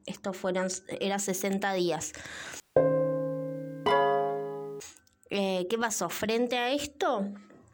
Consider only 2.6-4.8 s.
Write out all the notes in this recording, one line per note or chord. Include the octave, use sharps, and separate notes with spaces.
D#3 C#4 C5
G#4 C#5 F5 B5